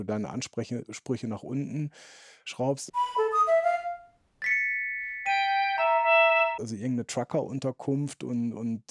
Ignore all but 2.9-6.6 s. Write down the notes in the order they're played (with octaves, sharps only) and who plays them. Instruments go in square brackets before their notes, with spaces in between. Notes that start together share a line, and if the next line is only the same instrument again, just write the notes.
[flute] B5
A4
D#6
E5
F5
[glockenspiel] A6 B6 C#7
[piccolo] G5 [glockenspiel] B6 D#7
[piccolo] E5 [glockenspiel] A#5
[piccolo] E5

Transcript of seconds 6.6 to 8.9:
also irgendeine Trucker-Unterkunft und, und